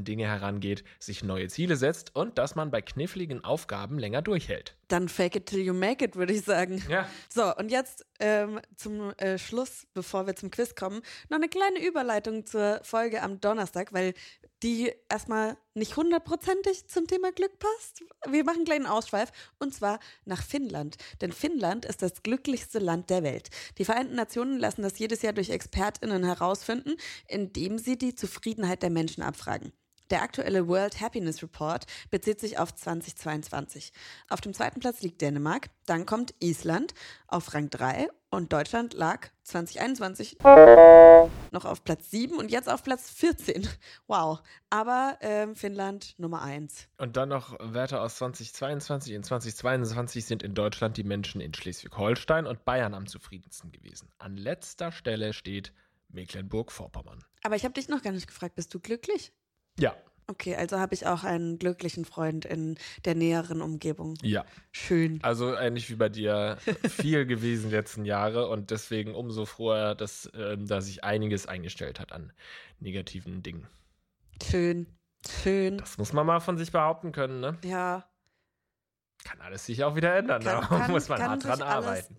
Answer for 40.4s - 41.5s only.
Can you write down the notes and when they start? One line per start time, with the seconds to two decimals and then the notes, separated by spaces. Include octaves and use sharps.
40.45 C#4
40.56 D#3
40.66 A#2
40.76 E3